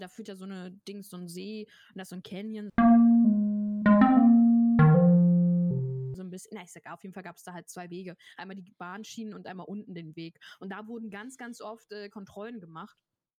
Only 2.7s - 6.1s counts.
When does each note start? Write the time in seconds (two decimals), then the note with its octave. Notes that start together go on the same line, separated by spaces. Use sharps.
2.78 A#3
3.24 G#3
3.86 G#3
4.01 C4
4.17 A#3
4.79 D#3
4.94 F3
5.71 C3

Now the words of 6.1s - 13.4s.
so ein bisschen. Na, ich sag, auf jeden Fall gab es da halt zwei Wege. Einmal die Bahnschienen und einmal unten den Weg. Und da wurden ganz, ganz oft äh, Kontrollen gemacht.